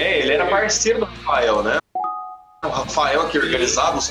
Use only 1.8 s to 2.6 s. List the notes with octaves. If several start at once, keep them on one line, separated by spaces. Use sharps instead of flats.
F#5 G#5 D#6